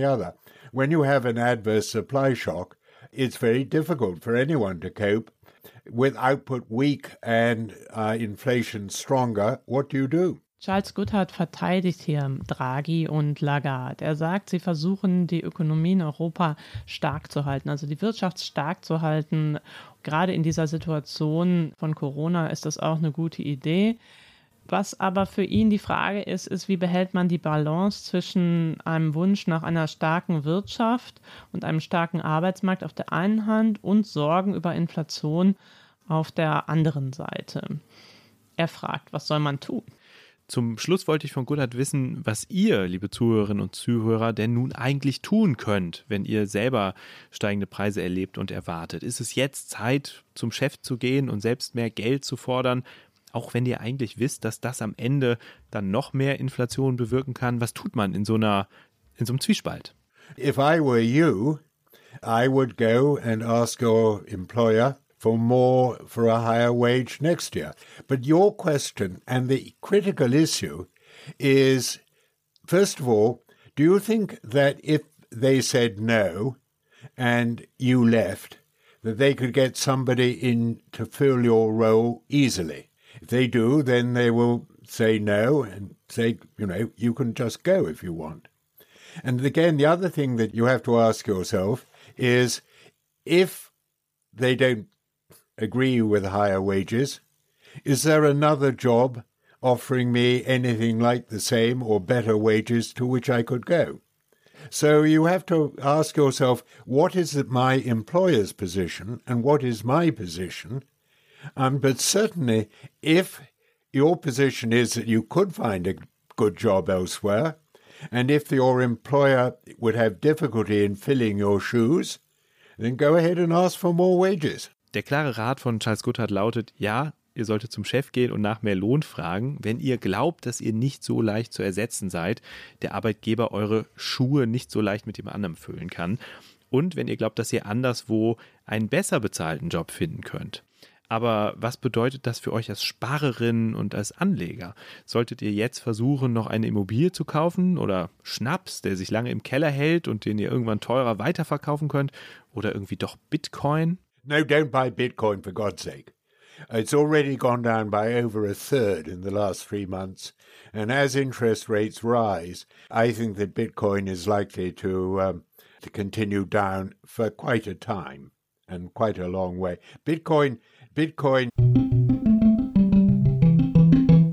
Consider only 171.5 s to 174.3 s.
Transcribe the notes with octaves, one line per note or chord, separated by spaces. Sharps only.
B2
C4
B2
C4
A3
A3
C4
G3
G3
C3
C3
E3
C4
E3
C4
E3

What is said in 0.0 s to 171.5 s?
other. When you have an adverse supply shock, it's very difficult for anyone to cope. With output weak and uh, inflation stronger, what do you do? Charles Goodhart verteidigt hier Draghi und Lagarde. Er sagt, sie versuchen, die Ökonomie in Europa stark zu halten, also die Wirtschaft stark zu halten. Gerade in dieser Situation von Corona ist das auch eine gute Idee. Was aber für ihn die Frage ist, ist, wie behält man die Balance zwischen einem Wunsch nach einer starken Wirtschaft und einem starken Arbeitsmarkt auf der einen Hand und Sorgen über Inflation auf der anderen Seite. Er fragt, was soll man tun? Zum Schluss wollte ich von Gudard wissen, was ihr, liebe Zuhörerinnen und Zuhörer, denn nun eigentlich tun könnt, wenn ihr selber steigende Preise erlebt und erwartet. Ist es jetzt Zeit, zum Chef zu gehen und selbst mehr Geld zu fordern, auch wenn ihr eigentlich wisst, dass das am Ende dann noch mehr Inflation bewirken kann? Was tut man in so einer, in so einem Zwiespalt? If I were you, I would go and ask your employer for more, for a higher wage next year. But your question and the critical issue is first of all, do you think that if they said no and you left, that they could get somebody in to fill your role easily? If they do, then they will say no and say, you know, you can just go if you want. And again, the other thing that you have to ask yourself is if they don't agree with higher wages? Is there another job offering me anything like the same or better wages to which I could go? So you have to ask yourself, what is my employer's position and what is my position? Um, but certainly, if your position is that you could find a good job elsewhere, and if your employer would have difficulty in filling your shoes, then go ahead and ask for more wages. Der klare Rat von Charles Goodhart lautet, ja, ihr solltet zum Chef gehen und nach mehr Lohn fragen, wenn ihr glaubt, dass ihr nicht so leicht zu ersetzen seid, der Arbeitgeber eure Schuhe nicht so leicht mit dem anderen füllen kann und wenn ihr glaubt, dass ihr anderswo einen besser bezahlten Job finden könnt. Aber was bedeutet das für euch als Sparerin und als Anleger? Solltet ihr jetzt versuchen, noch eine Immobilie zu kaufen oder Schnaps, der sich lange im Keller hält und den ihr irgendwann teurer weiterverkaufen könnt oder irgendwie doch Bitcoin? No, don't buy Bitcoin for God's sake. It's already gone down by over a third in the last three months. And as interest rates rise, I think that Bitcoin is likely to, um, to continue down for quite a time and quite a long way. Bitcoin, Bitcoin